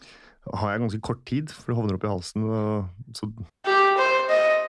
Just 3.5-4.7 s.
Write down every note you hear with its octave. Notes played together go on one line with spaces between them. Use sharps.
G4
C5
D#5